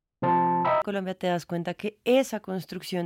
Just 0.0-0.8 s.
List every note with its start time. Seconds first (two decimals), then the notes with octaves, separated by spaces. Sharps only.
0.22 C3 F3 C5 A5
0.65 D#5 E5 G5 A#5 B5 E6